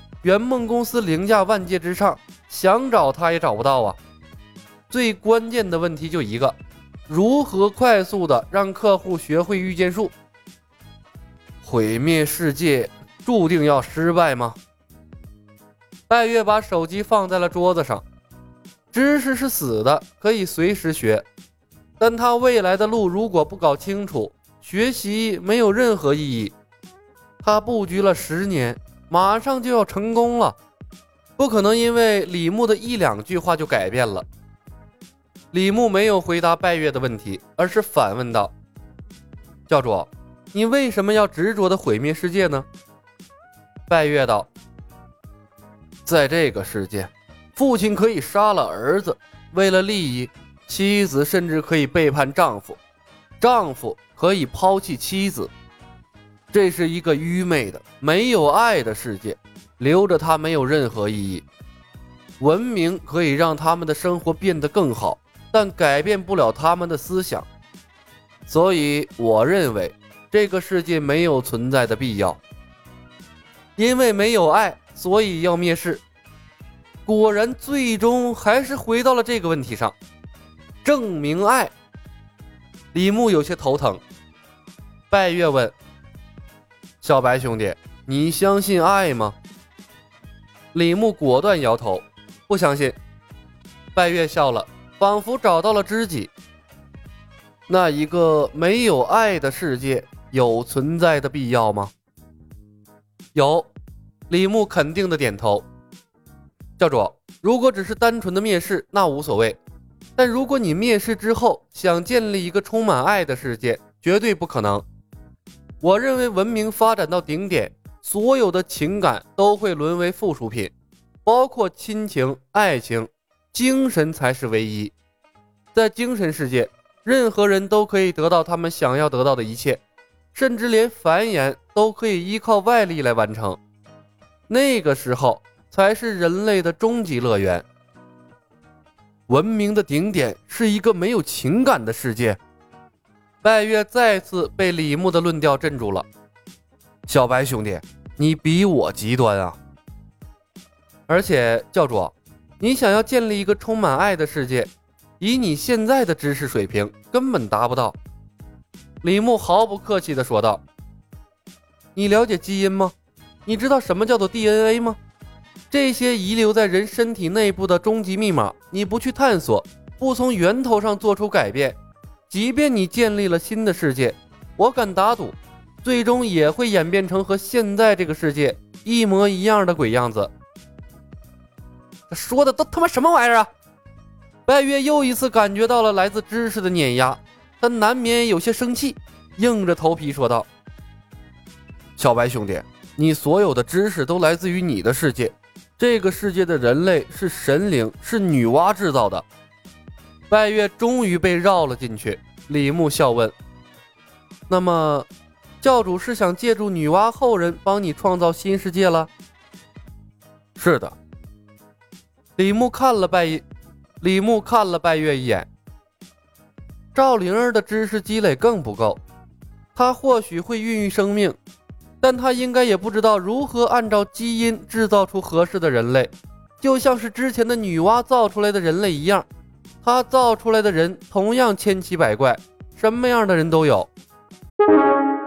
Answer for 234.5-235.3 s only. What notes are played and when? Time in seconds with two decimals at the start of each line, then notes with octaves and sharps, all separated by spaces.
234.59 G#4
234.68 D#4
234.77 C#4